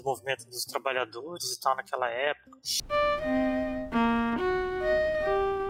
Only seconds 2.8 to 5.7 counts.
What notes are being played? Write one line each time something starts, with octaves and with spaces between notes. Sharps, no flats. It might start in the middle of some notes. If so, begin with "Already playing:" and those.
D5
C4 D#5
A#3
F#4
D#5
G4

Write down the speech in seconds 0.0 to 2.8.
movimento dos trabalhadores e tal naquela época,